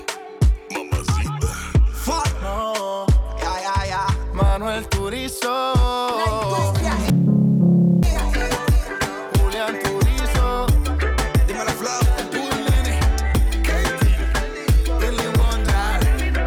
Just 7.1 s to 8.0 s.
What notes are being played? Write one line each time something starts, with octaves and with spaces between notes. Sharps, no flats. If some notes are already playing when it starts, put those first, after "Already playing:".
Already playing: C#3 F3 G#3 C#4
G#3
F3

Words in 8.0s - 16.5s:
Julián Turizo. Dímelo Wonder.